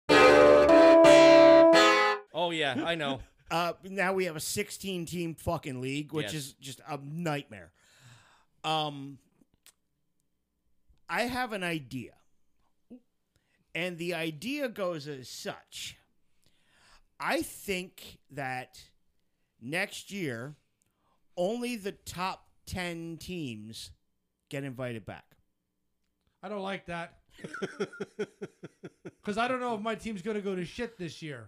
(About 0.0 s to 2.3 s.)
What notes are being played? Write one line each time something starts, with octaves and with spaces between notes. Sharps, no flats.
D2 B2 G#3 D4
G2 E4
D3 G3 D4
G#3 B3 C4